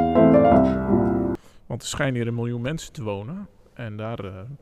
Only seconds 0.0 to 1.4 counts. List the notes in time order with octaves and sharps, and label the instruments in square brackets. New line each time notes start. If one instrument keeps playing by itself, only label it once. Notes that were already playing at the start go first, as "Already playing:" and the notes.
Already playing: [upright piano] E2 F5
E3 A3 C4 E5
D5
F5
C2 E5
A#2 G3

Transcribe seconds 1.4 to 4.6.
Want er schijnen hier een miljoen mensen te wonen en daar,